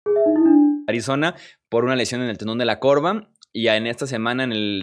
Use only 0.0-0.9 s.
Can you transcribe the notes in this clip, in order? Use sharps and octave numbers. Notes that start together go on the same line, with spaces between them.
G#4
E5
D#4
E4
D4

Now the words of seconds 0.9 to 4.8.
Arizona por una lesión en el tendón de la corva y en esta semana en el